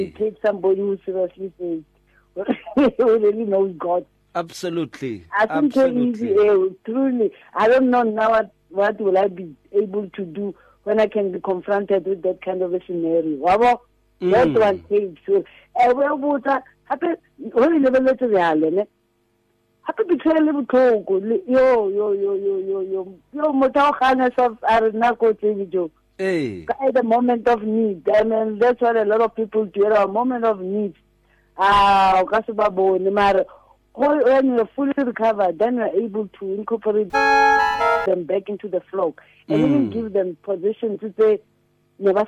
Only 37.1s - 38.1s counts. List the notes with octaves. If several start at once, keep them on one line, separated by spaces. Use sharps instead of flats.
C#4 A4 G#5
A5 B5
A#4 E5 F5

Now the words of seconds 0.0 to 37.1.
it takes somebody who seriously says who really knows God Absolutely. I think so easy Absolutely. eh, truly I don't know now what, what will I be able to do when I can be confronted with that kind of a scenario wa bo that Mm. one takes so eh we botsa hape ho le lebeletse jale ne hape betrayal le botlhoko yo yo yo yo yo yo yo motho o gana self a re nna ko Hey. at the moment of need I mean that's what a lot of people do at a moment of need ah o ka se ba bone mare when you're fully recovered then you're able to incorporate